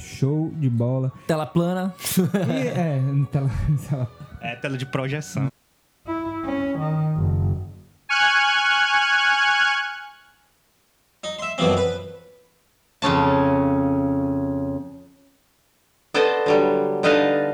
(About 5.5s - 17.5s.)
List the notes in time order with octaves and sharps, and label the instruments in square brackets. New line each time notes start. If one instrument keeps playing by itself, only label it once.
[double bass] E4
C#4
D#3
F#1
[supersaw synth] G#5 C#6 F6 F#6 G#6
[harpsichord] D#4
E5 C6
F#2 B2 E3 F3 C4
B4
[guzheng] F2 C#3 C#4 A5
[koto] B3 A4 C5 D5 D#5 A5
D3 F#3 G3
D3 D#4 B4 D#5 F5 A5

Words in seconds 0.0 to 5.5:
Show de bola. Tela plana. E é, tela, tela, É, tela de projeção.